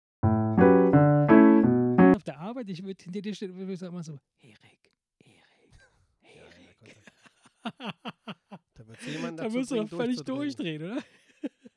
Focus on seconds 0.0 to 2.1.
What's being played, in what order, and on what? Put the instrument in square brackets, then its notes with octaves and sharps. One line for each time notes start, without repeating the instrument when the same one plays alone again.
[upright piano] A2
F#3 C#4 G4 B4
D3
A3 C#4 E4
B2
F#3 C#4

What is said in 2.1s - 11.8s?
auf der Arbeit, ich würde hinter dir und würde sagen immer so, Erik, Erik, Erik. da wird jemand Da wirst du doch völlig durchdrehen, oder?